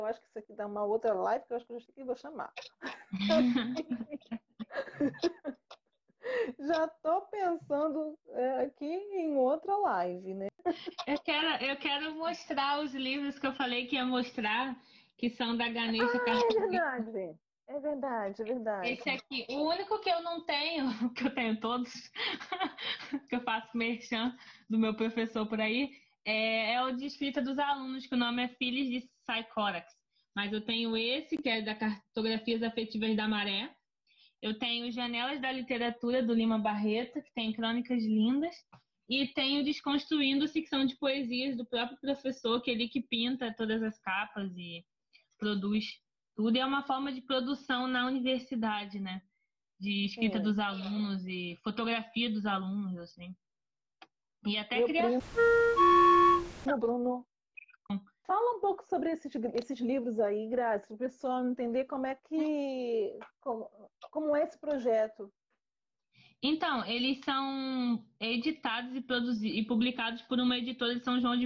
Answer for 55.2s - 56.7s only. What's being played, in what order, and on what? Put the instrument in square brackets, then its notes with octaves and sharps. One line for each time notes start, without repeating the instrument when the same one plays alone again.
[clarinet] A#4
[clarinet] F4 [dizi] C#6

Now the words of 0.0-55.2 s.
eu acho que isso aqui dá uma outra live, que eu acho que eu vou chamar. já estou pensando é, aqui em outra live, né? Eu quero, eu quero mostrar os livros que eu falei que ia mostrar, que são da Ganesha ah, É verdade. É verdade, é verdade. Esse aqui, o único que eu não tenho, que eu tenho todos, que eu faço merchan do meu professor por aí, é, é o de escrita dos alunos, que o nome é Filhos de Psychorax. Mas eu tenho esse, que é da Cartografias Afetivas da Maré, eu tenho Janelas da Literatura, do Lima Barreto, que tem crônicas lindas. E tenho Desconstruindo Ficção de Poesias, do próprio professor, que é ele que pinta todas as capas e produz tudo. E é uma forma de produção na universidade, né? De escrita é. dos alunos e fotografia dos alunos, assim. E até Meu criação.